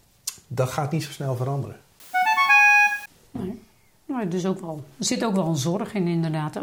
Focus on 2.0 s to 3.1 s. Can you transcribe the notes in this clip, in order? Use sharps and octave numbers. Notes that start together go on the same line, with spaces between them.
F#5
A5
C#6
G#5